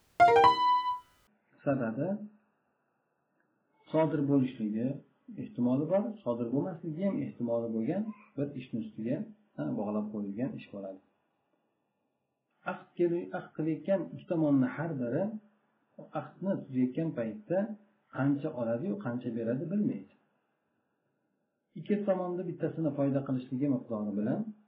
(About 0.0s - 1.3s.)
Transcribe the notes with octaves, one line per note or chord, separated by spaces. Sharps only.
F5
A#4
G5
B5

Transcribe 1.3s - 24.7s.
sababi sodir bo'lishligi ehtimoli bor sodir bo'lmasligi ham ehtimoli bo'lgan bir ishni ustiga bog'lab qo'yilgan ish bo'ladi. Ahd qilayotgan uch tomonni har biri ahdni tuzayotgan paytda qancha oladiyu qancha beradi bilmaydi. Ikki tomonda bittasini foyda qilishligi miqdori bilan